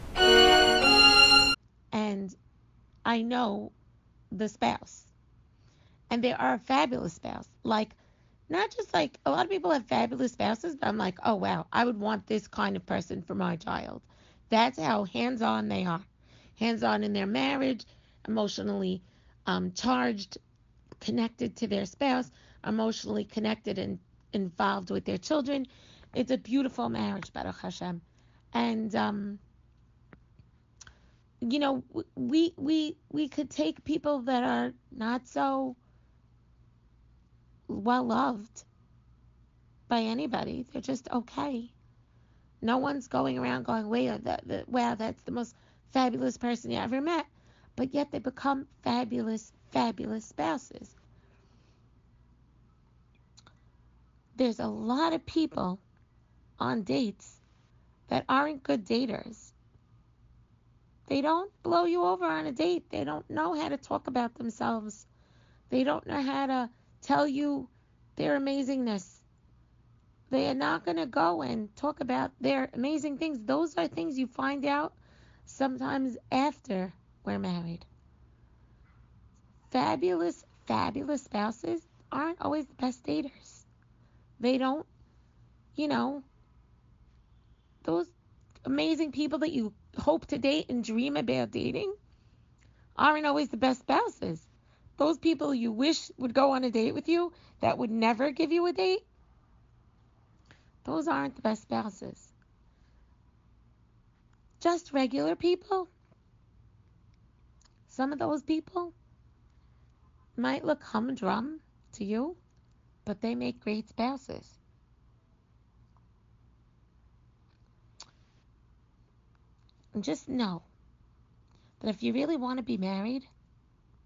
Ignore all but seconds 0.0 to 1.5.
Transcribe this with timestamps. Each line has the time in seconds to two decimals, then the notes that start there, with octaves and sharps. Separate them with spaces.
0.18 A#3 D#4 F#4 F#6
0.80 C#4 G#4 F6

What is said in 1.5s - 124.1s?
And I know the spouse and they are a fabulous spouse. Like, not just like a lot of people have fabulous spouses, but I'm like, oh wow, I would want this kind of person for my child. That's how hands on they are. Hands on in their marriage, emotionally um, charged, connected to their spouse, emotionally connected and involved with their children. It's a beautiful marriage, Baruch Hashem. And um, you know, we we we could take people that are not so well loved by anybody. They're just okay. No one's going around going, wow, uh, that, wow, that's the most fabulous person you ever met. But yet they become fabulous, fabulous spouses. There's a lot of people on dates that aren't good daters. They don't blow you over on a date. They don't know how to talk about themselves. They don't know how to tell you their amazingness. They are not going to go and talk about their amazing things. Those are things you find out sometimes after we're married. Fabulous, fabulous spouses aren't always the best daters. They don't, you know, those amazing people that you hope to date and dream about dating aren't always the best spouses those people you wish would go on a date with you that would never give you a date, those aren't the best spouses. Just regular people. Some of those people might look humdrum to you, but they make great spouses. And just know that if you really want to be married,